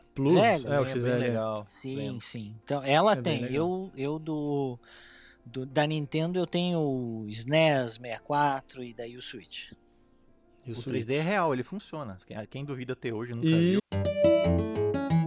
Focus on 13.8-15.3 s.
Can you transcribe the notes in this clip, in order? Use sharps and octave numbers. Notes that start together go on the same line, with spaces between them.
G2
D5
E4
F2
A3
G#2
C#4
E3